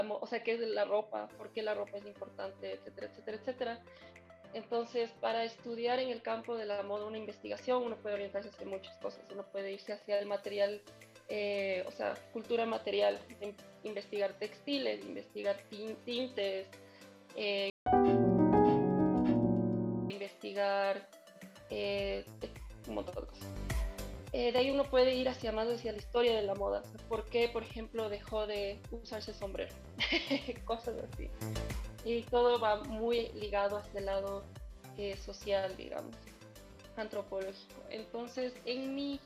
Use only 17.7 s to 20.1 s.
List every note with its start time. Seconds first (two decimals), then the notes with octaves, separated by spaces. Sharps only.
17.86 F#5
17.92 B3 G4 G5
18.07 A#2
18.23 F#3
18.38 D#4
18.53 B3 G#4 G#5
18.68 C#3
18.83 F#3
18.98 D#4
19.14 B3
19.28 A#2
19.43 F#3